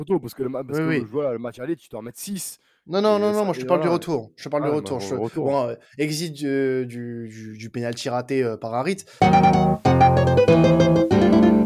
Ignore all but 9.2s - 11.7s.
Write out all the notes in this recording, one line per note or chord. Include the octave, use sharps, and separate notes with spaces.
D#2 D#3 F#3 F#5
G5
G5
F#5
F2 C3 F#5
G5
C#5
C5
B4
D#2 C#3 E3 B4
C5
C5
C5
D2 D3 G3 F#4
F4
E4
F4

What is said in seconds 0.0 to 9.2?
retour, parce que, le, ma- parce Oui, que oui. voilà, le match aller, tu dois en mettre 6. Non, non, non, non, moi je te parle du retour. Je te parle Ah, du le retour. match Je... retour. Bon, euh, exit du, du, du, du penalty raté euh, par Harit